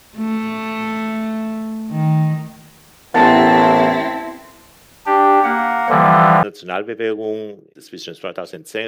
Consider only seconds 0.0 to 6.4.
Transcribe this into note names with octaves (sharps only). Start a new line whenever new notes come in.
A3
D#3
A1 B3 C4 E4 G4 A#4 F#5 A5
D4 G4
A#3 F#5
D3 E3 F3 G3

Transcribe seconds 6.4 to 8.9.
Nationalbewegung zwischen 2010